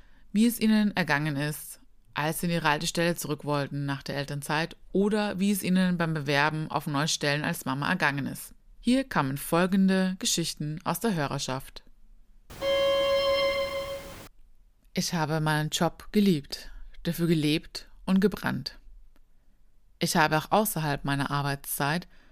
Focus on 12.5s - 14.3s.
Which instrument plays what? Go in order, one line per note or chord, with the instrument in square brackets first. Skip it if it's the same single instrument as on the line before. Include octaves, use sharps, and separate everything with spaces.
[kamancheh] C#5 C6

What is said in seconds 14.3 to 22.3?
Ich habe meinen Job geliebt, dafür gelebt und gebrannt. Ich habe auch außerhalb meiner Arbeitszeit